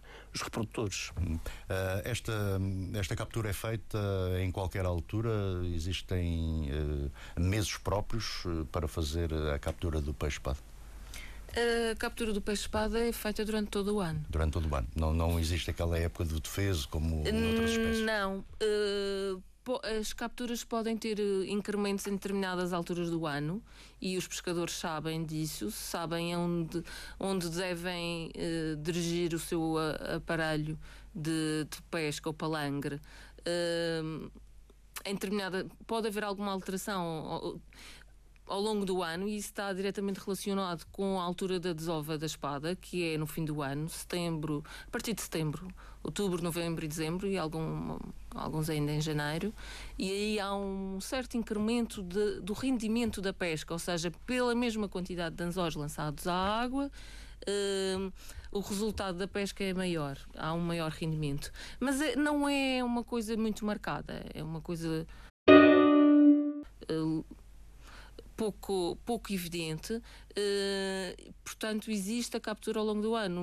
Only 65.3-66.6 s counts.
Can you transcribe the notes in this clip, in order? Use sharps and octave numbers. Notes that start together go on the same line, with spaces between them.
D4 F#4 D#5